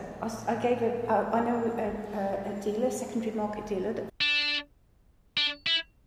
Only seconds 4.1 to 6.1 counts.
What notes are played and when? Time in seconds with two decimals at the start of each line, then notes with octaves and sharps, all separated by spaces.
4.21 D4
5.37 D4
5.67 E4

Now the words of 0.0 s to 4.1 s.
I, I gave a, uh, I know a, a, a dealer, secondary market dealer that